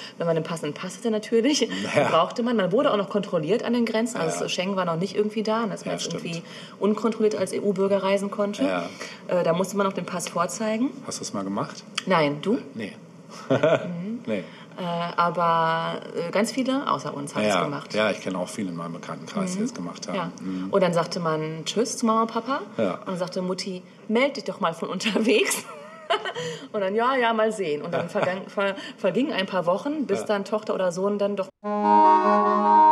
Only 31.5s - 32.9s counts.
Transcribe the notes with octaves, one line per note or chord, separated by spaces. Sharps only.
G#3
D#4
F#4
G#3
G#3
D#4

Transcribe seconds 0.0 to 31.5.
Wenn man den passenden Pass hatte natürlich, Ja. brauchte man. Man wurde auch noch kontrolliert an den Grenzen, also Ja. Schengen war noch nicht irgendwie da, dass man jetzt irgendwie unkontrolliert als EU-Bürger reisen konnte. Äh, da musste man auch den Pass vorzeigen. Hast du es mal gemacht? Nein, du? Nee. Mhm. nee. Äh, aber äh, ganz viele außer uns haben es Ja, gemacht. ja, ich kenne auch viele in meinem Bekanntenkreis, die es gemacht haben. Ja. Und dann sagte man Tschüss zu Mama und Papa. Ja. Und dann sagte Mutti, meld dich doch mal von unterwegs. und dann, ja, ja, mal sehen. Und dann vergang, ver, vergingen ein paar Wochen, bis dann Tochter oder Sohn dann doch